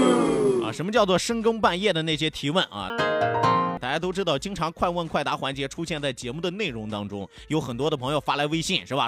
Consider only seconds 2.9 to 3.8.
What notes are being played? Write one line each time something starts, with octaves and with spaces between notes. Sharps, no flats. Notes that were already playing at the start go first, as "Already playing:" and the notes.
Already playing: A#3
D#4 G#4 C5 D#5
A#2 F5
A#5
F3 C4 C6